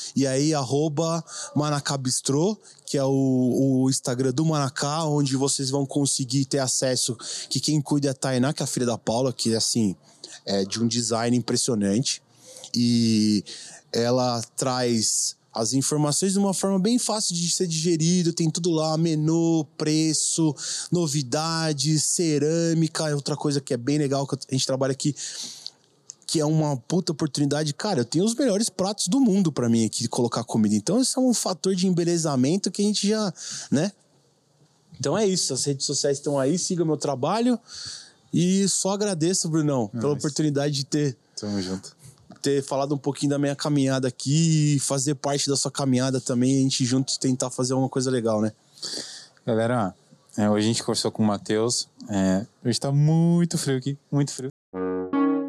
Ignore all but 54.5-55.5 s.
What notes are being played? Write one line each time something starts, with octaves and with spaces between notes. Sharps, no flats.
F#2
D#3 C#4